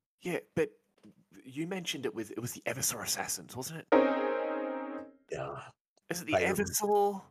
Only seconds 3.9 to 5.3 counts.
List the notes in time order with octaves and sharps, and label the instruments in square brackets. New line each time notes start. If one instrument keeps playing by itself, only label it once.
[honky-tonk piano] C4 C#4 D#4 G#4 A#4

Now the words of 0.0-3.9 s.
Yeah, but you mentioned it with it was the Eversor Assassins, wasn't it?